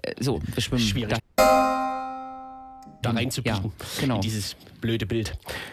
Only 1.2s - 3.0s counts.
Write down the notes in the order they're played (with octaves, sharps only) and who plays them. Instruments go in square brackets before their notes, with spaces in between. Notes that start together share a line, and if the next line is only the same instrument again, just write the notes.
[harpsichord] C4 C5 D#5 F5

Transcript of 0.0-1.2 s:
Äh, so, schwimmen Schwierig dahin.